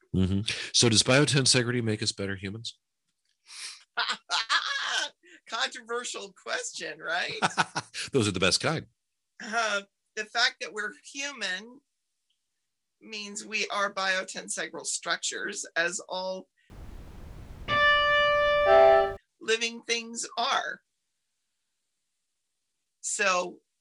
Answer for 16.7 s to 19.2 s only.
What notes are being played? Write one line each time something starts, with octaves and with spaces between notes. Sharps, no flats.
D5
G4 E5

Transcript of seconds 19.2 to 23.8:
living things are. So,